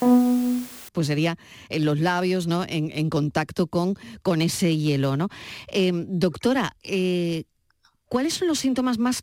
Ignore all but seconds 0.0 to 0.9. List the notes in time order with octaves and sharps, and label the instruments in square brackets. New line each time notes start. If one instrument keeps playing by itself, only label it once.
[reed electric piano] B3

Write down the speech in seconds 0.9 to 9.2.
pues sería en los labios, ¿no? En, en contacto con, con ese hielo, ¿no? doctora, ¿cuáles son los síntomas más